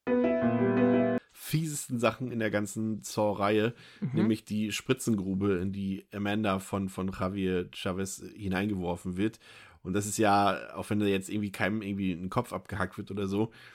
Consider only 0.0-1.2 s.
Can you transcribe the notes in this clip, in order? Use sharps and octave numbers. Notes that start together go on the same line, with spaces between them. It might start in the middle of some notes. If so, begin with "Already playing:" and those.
B3
E4
A#2
G3
B3
E4